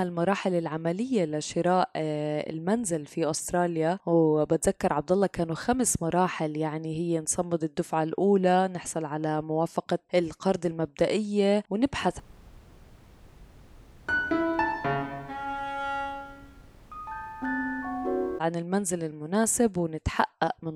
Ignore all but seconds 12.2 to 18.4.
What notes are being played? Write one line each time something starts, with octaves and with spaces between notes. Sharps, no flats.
F#6
E4
A5
C#3
C#4
D#6
A5 G6
C4 C#4 A5 F#6 A6
C4 F#5 C#6
D4 E4 F#4 A#4 C#5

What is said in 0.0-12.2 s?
المراحل العملية لشراء آه، المنزل في أستراليا. وبتذكر عبد الله كانوا خمس مراحل يعني هي نصمد الدفعة الأولى نحصل على موافقة القرض المبدئية ونبحث